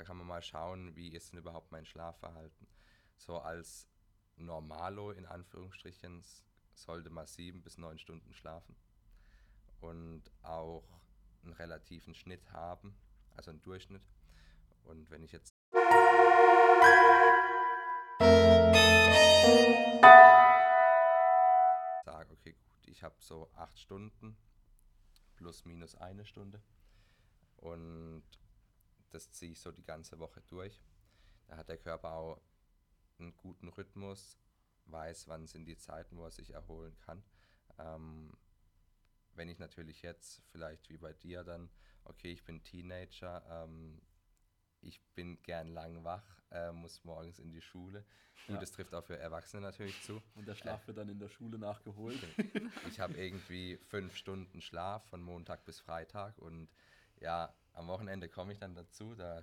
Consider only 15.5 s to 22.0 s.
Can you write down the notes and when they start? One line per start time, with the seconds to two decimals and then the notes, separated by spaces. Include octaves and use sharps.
15.74 F4 F#4 A#4
15.91 A#5
16.82 B5 G6 G#6
18.20 F2 A3 A#4 E5
18.73 A4 D#6
19.09 D#5 A#5
19.43 A#3 B3
20.03 E5 F#5 B5 D#6 A6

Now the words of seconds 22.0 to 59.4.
sage, okay, gut, ich habe so acht Stunden plus minus eine Stunde und das ziehe ich so die ganze Woche durch, da hat der Körper auch einen guten Rhythmus, weiß, wann sind die Zeiten, wo er sich erholen kann. Ähm, wenn ich natürlich jetzt vielleicht wie bei dir dann, okay, ich bin Teenager, ähm, ich bin gern lang wach, äh, muss morgens in die Schule. Gut, ja. das trifft auch für Erwachsene natürlich zu. Und der Schlaf äh, wird dann in der Schule nachgeholt. ich habe irgendwie fünf Stunden Schlaf von Montag bis Freitag und ja, am Wochenende komme ich dann dazu, da